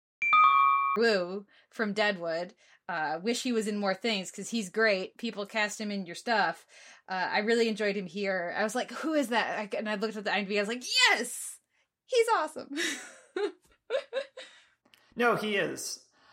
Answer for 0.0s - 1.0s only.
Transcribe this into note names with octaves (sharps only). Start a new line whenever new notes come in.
D7
D#6
C#6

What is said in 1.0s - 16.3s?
Wu from Deadwood. Uh, wish he was in more things because he's great. People cast him in your stuff. Uh, I really enjoyed him here. I was like, who is that? And I looked at the IMDb. I was like, yes, he's awesome. no, he is.